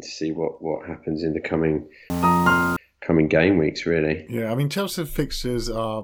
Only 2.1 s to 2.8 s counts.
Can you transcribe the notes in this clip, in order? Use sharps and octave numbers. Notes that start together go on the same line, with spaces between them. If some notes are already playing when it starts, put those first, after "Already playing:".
Already playing: F2
F3 A#5 D#6
F2 C6 F6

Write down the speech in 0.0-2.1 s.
to see what what happens in the coming